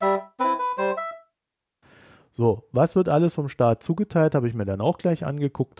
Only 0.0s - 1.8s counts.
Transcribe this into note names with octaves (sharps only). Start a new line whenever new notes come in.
G3 E5
C4 E4 B4
B4
G3 C5
E5